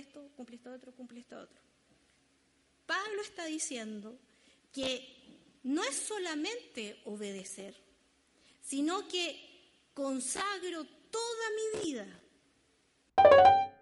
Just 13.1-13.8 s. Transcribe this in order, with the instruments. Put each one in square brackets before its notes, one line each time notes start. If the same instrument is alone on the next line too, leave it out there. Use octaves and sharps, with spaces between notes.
[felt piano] G5
D5
C#5
F#5
G5